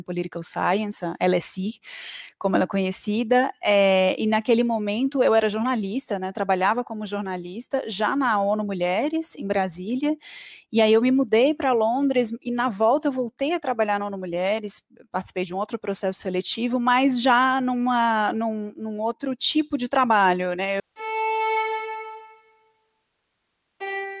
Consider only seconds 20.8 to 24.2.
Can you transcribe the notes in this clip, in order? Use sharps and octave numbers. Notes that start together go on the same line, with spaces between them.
A4
G4